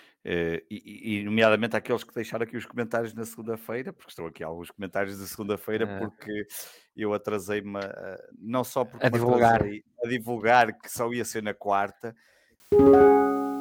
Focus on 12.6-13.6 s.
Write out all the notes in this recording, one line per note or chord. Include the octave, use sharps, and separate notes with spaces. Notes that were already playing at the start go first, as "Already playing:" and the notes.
G#4
C#4
G#4
F#5
G#4